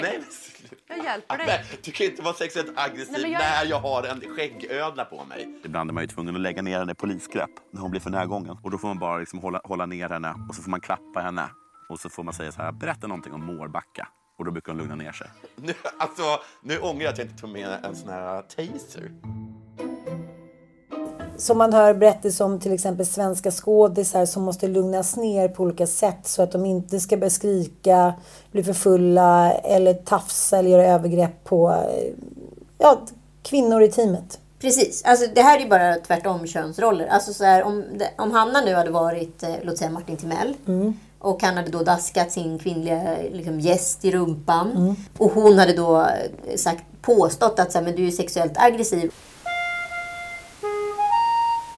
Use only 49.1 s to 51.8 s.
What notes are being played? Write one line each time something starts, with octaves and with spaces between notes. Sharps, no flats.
F5
F5
G#4
G#5
A#5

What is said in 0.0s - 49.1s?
Nej, men. Jag hjälper dig. Nej, du kan inte vara sexuellt aggressiv Nej, jag- när jag har en skäggödla på mig. Ibland är man ju tvungen att lägga ner henne i polisgrepp när hon blir för närgången. Och då får man bara liksom hålla, hålla ner henne och så får man klappa henne. Och så får man säga så här, berätta någonting om Mårbacka. Och då brukar hon lugna ner sig. Nu, alltså, nu ångrar jag att jag inte tog med en sån här taser. Som man hör berättelser om till exempel svenska skådisar som måste lugnas ner på olika sätt så att de inte ska börja skrika, bli för fulla eller tafsa eller göra övergrepp på eh, ja, kvinnor i teamet. Precis. Alltså, det här är ju bara tvärtom könsroller. Alltså, så här, om, om Hanna nu hade varit, eh, låt säga Martin Timell. Och han hade då daskat sin kvinnliga liksom, gäst i rumpan. Och hon hade då eh, sagt, påstått att så här, men du är sexuellt aggressiv.